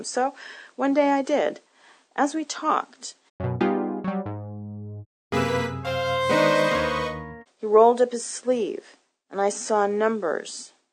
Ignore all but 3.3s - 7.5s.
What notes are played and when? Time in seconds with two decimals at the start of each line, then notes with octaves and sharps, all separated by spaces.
3.40 F#2 B2
3.61 G3 B3 D#4 F4 G4 G#4
4.04 F#3 G3
4.26 G#2
5.32 F#2 C3 A#3 G#4 B4 E6 B6
5.85 C5 F5
6.30 D#3 G#3 B3 D4 D#4 B4 D#5 C#6
6.71 D#2 D#3 A#3 C#5 B5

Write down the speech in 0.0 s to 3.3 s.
So one day I did. As we talked,